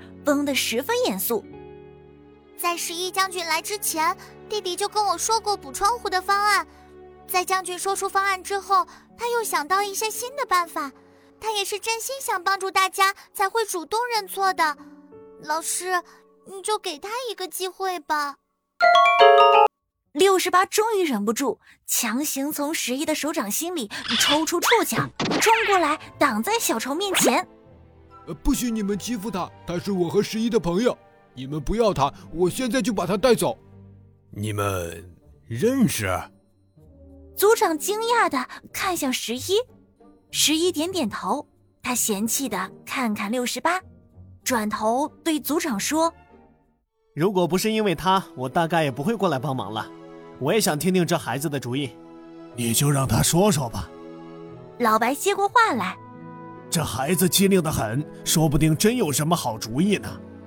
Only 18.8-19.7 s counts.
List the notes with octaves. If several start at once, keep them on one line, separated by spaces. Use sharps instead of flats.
E5 F5 F6
E5 C#6
D7
G#4 A4 C#5 F5 A#5
A#5 D#6
A4 G#5 A5 F7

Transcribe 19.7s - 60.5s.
六十八终于忍不住，强行从十一的手掌心里抽出触角，冲过来挡在小虫面前。呃，不许你们欺负他，他是我和十一的朋友，你们不要他，我现在就把他带走。你们认识？族长惊讶的看向十一，十一点点头，他嫌弃的看看六十八，转头对族长说：“如果不是因为他，我大概也不会过来帮忙了。”我也想听听这孩子的主意，你就让他说说吧。老白接过话来：“这孩子机灵的很，说不定真有什么好主意呢。